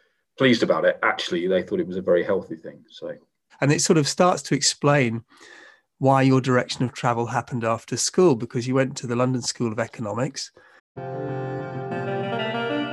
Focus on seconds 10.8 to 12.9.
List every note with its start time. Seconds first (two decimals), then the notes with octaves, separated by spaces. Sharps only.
10.97 C3 F3
11.12 D3
11.28 C3
11.43 D3
11.59 C3
11.75 C3
11.91 A#2 F3
12.06 G3
12.23 G3
12.32 A#3
12.39 A3
12.54 A#3
12.70 D4